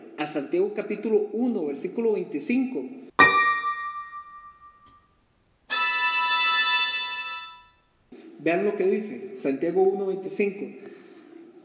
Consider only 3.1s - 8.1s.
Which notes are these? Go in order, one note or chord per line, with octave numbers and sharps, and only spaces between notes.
D6 A#6 D7
B5 E6 A6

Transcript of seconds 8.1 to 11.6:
vean lo que dice, Santiago 1, 25.